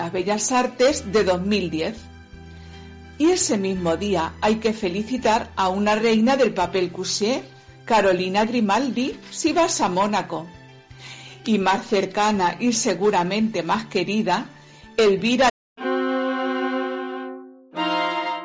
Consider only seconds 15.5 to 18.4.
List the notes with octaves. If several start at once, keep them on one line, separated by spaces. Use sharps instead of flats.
C4 F#4
F3 D#4 E4 F5 A#5 C6